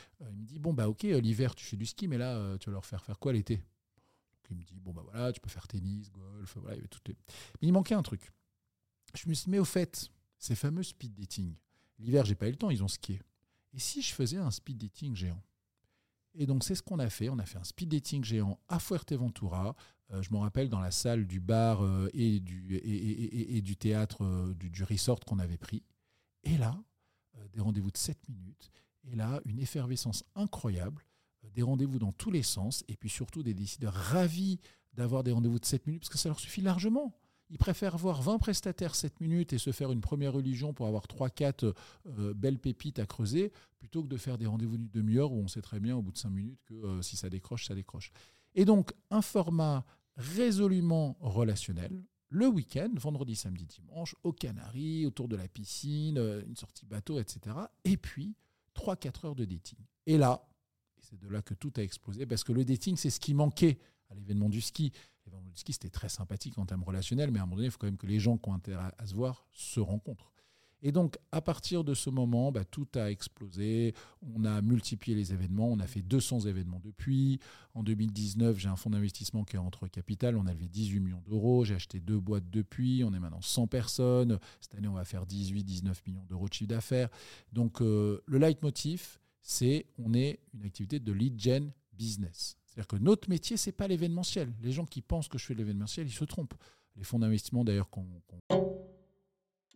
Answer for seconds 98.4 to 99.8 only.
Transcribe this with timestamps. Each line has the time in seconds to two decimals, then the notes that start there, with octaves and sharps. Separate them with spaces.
98.51 C#2 F#3 G3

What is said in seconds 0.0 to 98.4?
euh, il me dit bon bah ok l'hiver tu fais du ski mais là tu vas leur faire faire quoi l'été? Il me dit bon bah voilà tu peux faire tennis, golf, voilà il y avait toutes. Mais il manquait un truc. Je me suis dit mais au fait ces fameux speed dating. L'hiver j'ai pas eu le temps ils ont skié. Et si je faisais un speed dating géant? Et donc, c'est ce qu'on a fait. On a fait un speed dating géant à Fuerteventura. Euh, je me rappelle dans la salle du bar euh, et, du, et, du théâtre euh, du, resort qu'on avait pris. Et là, des rendez-vous de 7 minutes. Et là, une effervescence incroyable. Des rendez-vous dans tous les sens. Et puis surtout, des décideurs ravis d'avoir des rendez-vous de 7 minutes parce que ça leur suffit largement. Ils préfèrent voir 20 prestataires 7 minutes et se faire une première religion pour avoir 3-4 euh, belles pépites à creuser, plutôt que de faire des rendez-vous d'une demi-heure où on sait très bien au bout de 5 minutes que euh, si ça décroche, ça décroche. Et donc, un format résolument relationnel, le week-end, vendredi, samedi, dimanche, aux Canaries, autour de la piscine, euh, une sortie bateau, etc. Et puis, 3-4 heures de dating. Et là, c'est de là que tout a explosé, parce que le dating, c'est ce qui manquait à l'événement du ski. L'événement du ski, c'était très sympathique en termes relationnels, mais à un moment donné, il faut quand même que les gens qui ont intérêt à se voir se rencontrent. Et donc, à partir de ce moment, bah, tout a explosé. On a multiplié les événements. On a fait 200 événements depuis. En 2019, j'ai un fonds d'investissement qui est entre capital. On a levé 18 millions d'euros. J'ai acheté deux boîtes depuis. On est maintenant 100 personnes. Cette année, on va faire 18-19 millions d'euros de chiffre d'affaires. Donc, euh, le leitmotiv, c'est on est une activité de lead gen business. C'est-à-dire que notre métier, ce n'est pas l'événementiel. Les gens qui pensent que je fais de l'événementiel, ils se trompent. Les fonds d'investissement, d'ailleurs, qui ont